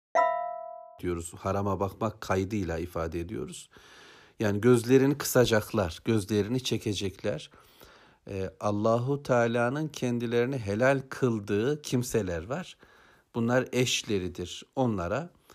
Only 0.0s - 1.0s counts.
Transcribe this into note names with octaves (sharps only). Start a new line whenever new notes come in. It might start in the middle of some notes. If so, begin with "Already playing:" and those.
E5 F5 B5 E6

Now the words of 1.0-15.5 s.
diyoruz. Harama bakmak kaydıyla ifade ediyoruz. Yani gözlerini kısacaklar, gözlerini çekecekler. Ee, Allahu Teala'nın kendilerini helal kıldığı kimseler var. Bunlar eşleridir. Onlara